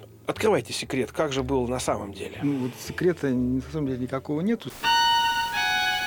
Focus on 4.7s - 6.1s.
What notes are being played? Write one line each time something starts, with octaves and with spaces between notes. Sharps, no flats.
A#5 F#6
F#5 G#5